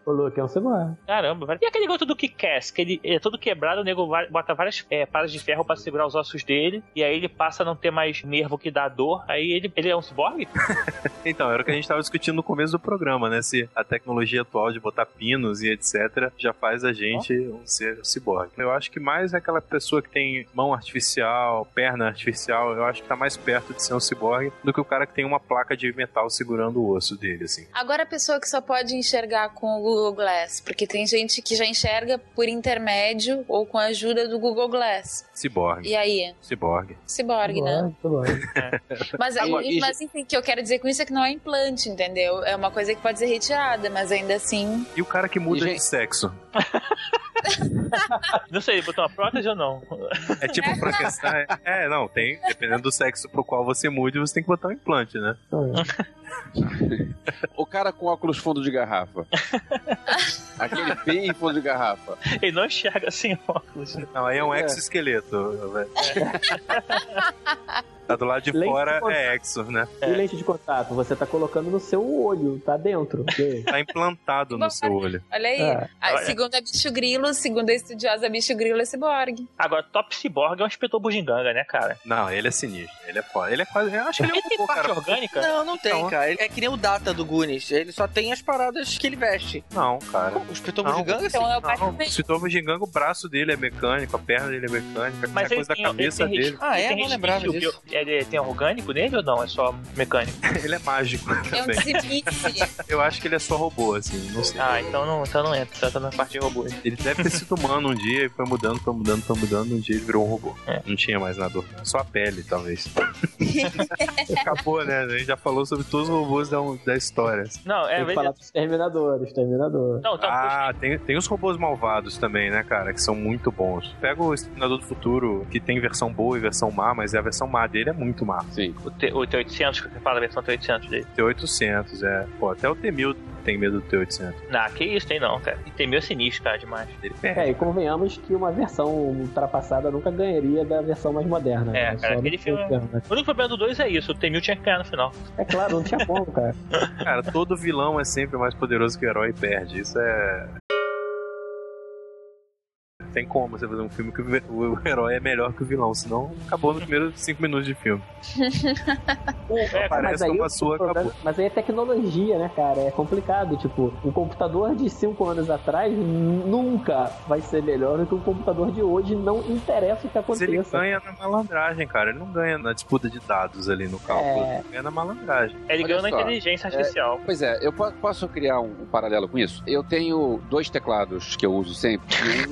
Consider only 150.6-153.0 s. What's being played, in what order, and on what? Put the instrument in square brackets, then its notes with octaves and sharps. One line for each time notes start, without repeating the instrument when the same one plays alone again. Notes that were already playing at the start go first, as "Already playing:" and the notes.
[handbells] G#4 C#5 D5 D6 F6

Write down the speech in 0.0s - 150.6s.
O Luke é um cyborg. Caramba, velho. E aquele garoto do Kick-Ass, que ele é todo quebrado, o nego vai- bota várias é, paradas de ferro pra segurar os ossos dele, e aí ele passa a não ter mais nervo que dá dor, aí ele, ele é um ciborgue? Então, era o que a gente estava discutindo no começo do programa, né? Se a tecnologia atual de botar pinos e etc. já faz a gente um ser ciborgue. Eu acho que mais aquela pessoa que tem mão artificial, perna artificial, eu acho que tá mais perto de ser um ciborgue do que o cara que tem uma placa de metal segurando o osso dele, assim. Agora a pessoa que só pode enxergar com o Google Glass, porque tem gente que já enxerga por intermédio ou com a ajuda do Google Glass. Ciborgue. E aí? Ciborgue. Cyborg, né? Cyborg. Mas, Agora, e- mas enfim, o que eu quero dizer com isso é que não é implante, entendeu? É uma coisa que pode ser retirada, mas ainda assim. E o cara que muda E, gente- de sexo? Não sei, botou uma prótese ou não? É tipo Frankenstein. É, não, tem. Dependendo do sexo pro qual você mude, você tem que botar um implante, né? O cara com óculos fundo de garrafa. Aquele bem fundo de garrafa. Ele não enxerga sem óculos. Não, aí é um É. exoesqueleto, velho. Tá do lado de Lente fora de é exo, né? E lente de contato, você tá colocando no seu olho, tá dentro. Tá implantado no seu olho. Olha aí. É. Ah, Olha. segundo a Bicho Grilo, segundo a estudiosa Bicho Grilo, é cyborg. Agora, Top Cyborg é um inspetor bugiganga, né, cara? Não, ele é sinistro. Ele é foda. Ele é quase. Eu acho que ele é um tem robô, parte cara. orgânica? Não, não tem, Não. cara. Ele é que nem o Data do Goonies. Ele só tem as paradas que ele veste. Não, cara. O espetor Não. gigante, assim. Então é também. se tu giganga, o braço dele é mecânico, a perna dele é mecânica, Mas a ele coisa da cabeça dele. Ah, é? Não lembrava disso. Ele tem orgânico nele ou não? É só mecânico? Ele é mágico É um também. desimice. Eu acho que ele é só robô, assim, não sei. Ah, então não, então não entra, tá na parte de robô. Ele deve ter sido humano um dia e foi mudando, foi mudando, foi mudando, um dia ele virou um robô. É. Não tinha mais nada. Só a pele, talvez. Acabou, né? A gente já falou sobre todos os robôs da, da história. Não, é Tem que falar verdade. do Exterminador, Exterminador. Não, então, Ah, tem, tem os robôs malvados também, né, cara? Que são muito bons. Pega o Exterminador do Futuro, que tem versão boa e versão má, mas a versão má dele é muito má. Sim. o, T, o T800, que você fala, a versão T800 dele. T800, é. Pô, até o T1000 tem medo do T800. Não, que isso, tem não, cara. E tem meio sinistro, cara, demais. Ele É, e convenhamos que uma versão ultrapassada nunca ganharia da versão mais moderna. É, né? cara, Só aquele filme- né? O único problema do 2 é isso, o T-1000 tinha que ganhar no final. É claro, não tinha como, cara. Cara, todo vilão é sempre mais poderoso que o herói e perde. Isso é.